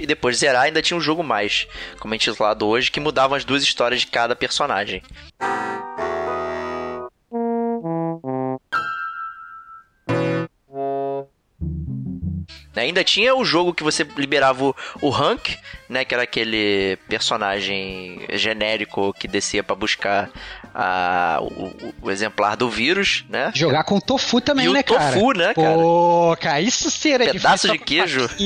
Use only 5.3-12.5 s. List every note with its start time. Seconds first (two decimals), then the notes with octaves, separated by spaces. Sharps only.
5.41 A2 C3 G3 B3 G4 A#5
5.98 E2 A3 F#4
6.26 B4 D#5
7.34 A#3
7.83 E3
8.24 C3
8.73 E6 F6 G6
10.09 B2 E3 C#4 B4
10.71 C#3
11.61 D#2 D3 E3 F3
11.87 C3 G#3
12.05 G1 F#3 C4
12.22 F2 D#3 F#3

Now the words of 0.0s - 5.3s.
E depois de zerar, ainda tinha um jogo mais, como é intitulado hoje, que mudavam as duas histórias de cada personagem.